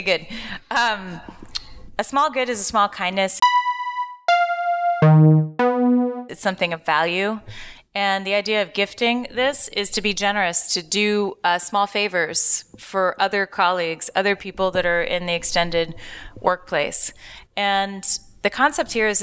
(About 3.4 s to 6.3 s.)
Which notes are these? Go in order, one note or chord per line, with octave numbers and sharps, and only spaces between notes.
B5
F5
D#3
B3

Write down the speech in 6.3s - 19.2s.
It's something of value. And the idea of gifting this is to be generous, to do uh, small favors for other colleagues, other people that are in the extended workplace. And the concept here is